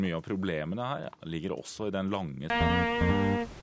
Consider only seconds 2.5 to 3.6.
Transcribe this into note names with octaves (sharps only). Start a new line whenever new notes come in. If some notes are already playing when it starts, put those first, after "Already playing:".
Already playing: A#3
E2
F2
F2
G2